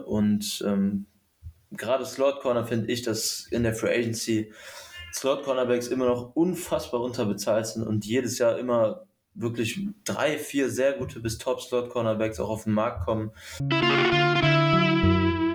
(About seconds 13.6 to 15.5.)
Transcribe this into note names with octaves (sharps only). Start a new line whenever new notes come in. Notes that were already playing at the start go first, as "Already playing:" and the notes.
Already playing: C#3
E4
A#3 F4
G#4
G4
F#4
D3 F4
F4
D3 E4
F#3
F#2